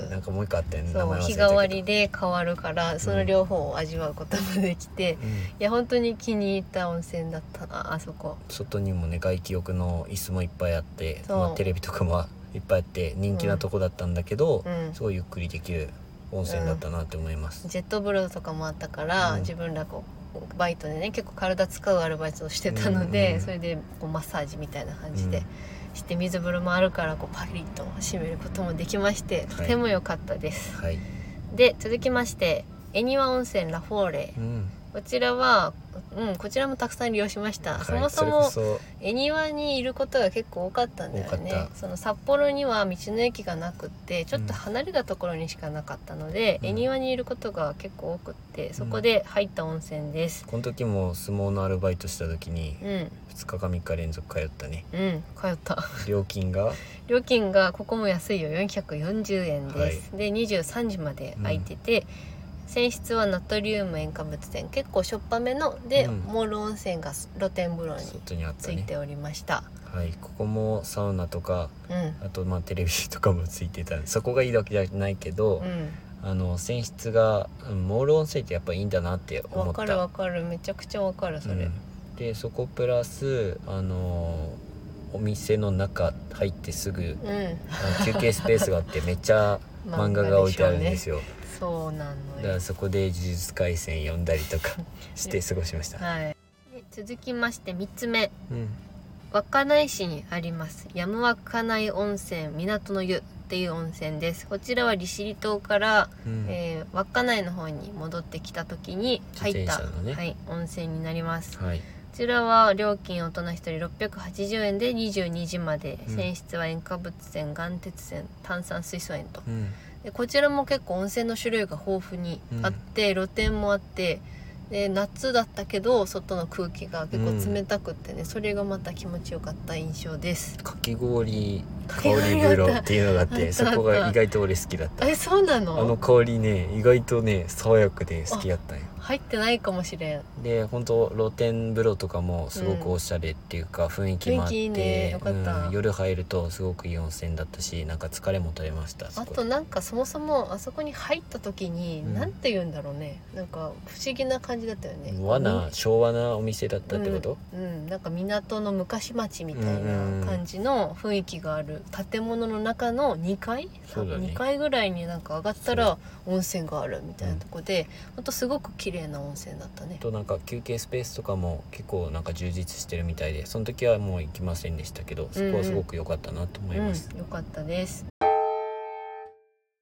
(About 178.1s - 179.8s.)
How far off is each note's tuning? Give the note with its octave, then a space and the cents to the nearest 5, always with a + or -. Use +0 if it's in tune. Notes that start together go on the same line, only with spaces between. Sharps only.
A4 -10 D#5 +25 G5 +0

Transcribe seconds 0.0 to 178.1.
なんかもう一個あったよね日替わりで変わるからその両方を味わうこともできて、うん。いや本当に気に入った温泉だったなあそこ外にもね外気浴の椅子もいっぱいあって、そうまあ、テレビとかもいっぱいあって人気なとこだったんだけど、うん。すごいゆっくりできる温泉だったなって思います、ジェット風呂とかもあったから、うん。自分らこうバイトでね結構体使うアルバイトをしてたので、うん。うんそれでこうマッサージみたいな感じでうん。して水風呂もあるからこうパリッと締めることもできましてとても良かったです、はい、で続きまして恵庭温泉ラフォーレ。うんこちらは、うん、こちらもたくさん利用しました、はいそもそも恵庭にいることが結構多かったんだよね。その札幌には道の駅がなくってちょっと離れたところにしかなかったので、うん。恵庭にいることが結構多くってそこで入った温泉です。そこの時も相撲のアルバイトした時にうん。2日か3日連続通ったね。うん通った。料金が？料金がここも安いよ。440円です、で23時まで空いてて、泉質はナトリウム塩化物泉結構しょっぱめの。で、うん。モール温泉が露天風呂についておりました、はい。ここもサウナとかうん。あとまあテレビとかもついてた。そこがいいわけじゃないけど、うん。あの泉質がうんモール温泉ってやっぱいいんだなって思った。わかるわかる。めちゃくちゃわかるそれ、うん。でそこプラスあのお店の中入ってすぐ休憩スペースがあってめっちゃ漫画が置いてあるんですよそうなのだからよそこで「呪術廻戦」読んだりとかして過ごしました、はい。で続きまして3つ目。うん。稚内市にあります。山稚内温泉港の湯っていう温泉です。こちらは利尻島から、うん。えー稚内の方に戻ってきた時に入った、自転車のね。はい、温泉になります。はい。こ ちらは料金大人1人680円で22時まで、うん泉質は塩化物泉岩鉄泉炭酸水素塩と。うん。でこちらも結構温泉の種類が豊富にあって、露天もあってで夏だったけど外の空気が結構冷たくってね、それがまた気持ちよかった印象です。かき氷香り風呂っていうのがあってたそこが意外と俺好きだった。えそうなの？あの香りね意外とね爽やかで好きやったんよ入ってないかもしれん。で本当露天風呂とかもすごくおしゃれっていうか、雰囲気もあって雰囲気いいね。よかった。うん夜入るとすごくいい温泉だったしなんか疲れも取れましたあとなんかそもそもあそこに入った時に、うん。なんて言うんだろうね。なんか不思議な感じだったよね。和な昭和なお店だったってこと、うん、うん。なんか港の昔町みたいな感じの雰囲気がある。建物の中の2階、そうだね。2階ぐらいになんか上がったら温泉があるみたいなとこで、ほんとすごく綺麗な温泉だったね。あとなんか休憩スペースとかも結構なんか充実してるみたいでその時はもう行きませんでしたけどそこはすごく良かったなと思います、うん、よかったです。